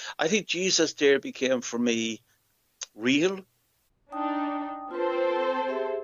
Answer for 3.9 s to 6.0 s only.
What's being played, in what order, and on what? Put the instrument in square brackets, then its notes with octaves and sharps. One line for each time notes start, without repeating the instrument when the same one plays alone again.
[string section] D4 D#4 [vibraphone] G5 D#6
[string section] C4 A4 C5 [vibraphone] F4 B4
[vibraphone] G4 G#4 E5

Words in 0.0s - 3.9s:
I think Jesus there became for me real